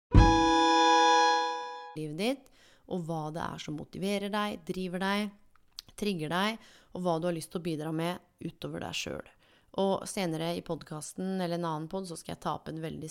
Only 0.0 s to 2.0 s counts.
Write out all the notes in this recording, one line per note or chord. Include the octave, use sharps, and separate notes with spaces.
D4 E4 B4 G#5 A6